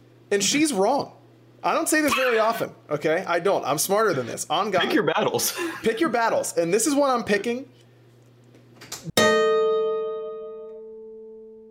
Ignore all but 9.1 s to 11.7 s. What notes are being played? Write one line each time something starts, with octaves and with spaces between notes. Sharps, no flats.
A3 D#5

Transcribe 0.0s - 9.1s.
and she's wrong. I don't say this very often. Okay, I don't. I'm smarter than this. On God. Pick your battles. Pick your battles, and this is what I'm picking.